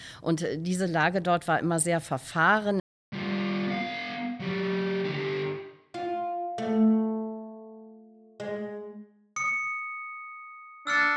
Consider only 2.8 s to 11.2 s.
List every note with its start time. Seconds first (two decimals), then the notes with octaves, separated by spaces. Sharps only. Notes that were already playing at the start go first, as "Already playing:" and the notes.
3.13 G3 F4
3.67 B3 F5
4.40 F#3 G4
5.05 D3 G4
5.94 F4
6.58 A3
8.40 G#3
9.36 D#6 C#7
10.87 D4 E6 F6 C#7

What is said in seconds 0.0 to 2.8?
Und äh, diese Lage dort war immer sehr verfahren.